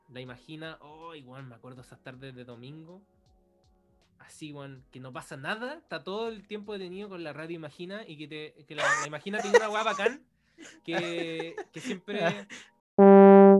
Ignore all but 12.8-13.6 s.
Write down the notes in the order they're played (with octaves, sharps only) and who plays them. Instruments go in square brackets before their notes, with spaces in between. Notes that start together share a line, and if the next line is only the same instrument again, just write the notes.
[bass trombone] G3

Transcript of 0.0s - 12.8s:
La Imagina, oh, igual me acuerdo esas tardes de domingo. Así, weón, que no pasa nada. Está todo el tiempo detenido con la radio Imagina. Y que, te, que la, la Imagina tiene una weá bacán. Que, que siempre.